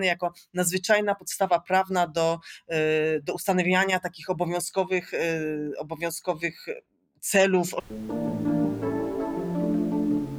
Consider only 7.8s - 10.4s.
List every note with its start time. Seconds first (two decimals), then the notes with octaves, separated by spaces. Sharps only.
7.90 A2
8.09 E3 A#3 D4
8.27 A2
8.45 E3 A#3 D4
8.64 G3
8.82 C#4 E4 A4
9.00 G3
9.18 C#4 E4 A4
9.37 F3
9.55 A3 D4
9.74 F3
9.92 A3 D4
10.10 C#3